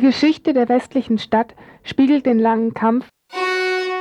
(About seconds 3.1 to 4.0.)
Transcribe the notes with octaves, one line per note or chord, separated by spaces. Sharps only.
F#4 F#5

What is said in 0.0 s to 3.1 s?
Geschichte der westlichen Stadt spiegelt den langen Kampf